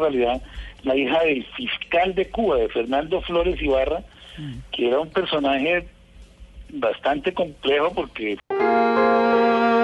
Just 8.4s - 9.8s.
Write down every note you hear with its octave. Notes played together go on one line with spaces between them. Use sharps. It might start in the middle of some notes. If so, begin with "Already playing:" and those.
G4
A#3 F4 G#4
G#4 C5
G4 A#4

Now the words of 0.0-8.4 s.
realidad la hija del fiscal de Cuba, de Fernando Flores Ibarra, que era un personaje bastante complejo porque